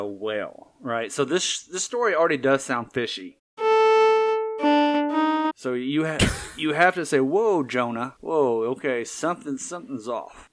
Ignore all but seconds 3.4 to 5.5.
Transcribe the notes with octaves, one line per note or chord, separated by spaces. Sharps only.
A4
D4
D#4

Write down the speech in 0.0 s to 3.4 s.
whale, right? So this this story already does sound fishy.